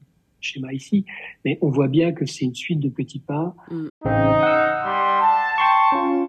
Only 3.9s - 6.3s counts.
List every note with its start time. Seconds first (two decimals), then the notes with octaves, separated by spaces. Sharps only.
4.05 A1 C#3 C4 D#4
4.43 F#5 E6
4.84 G3 C6
5.21 A5
5.58 G5 C6 C#6
5.92 C#4 F4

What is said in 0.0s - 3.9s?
schéma ici, mais on voit bien que c'est une suite de petits pas, mm.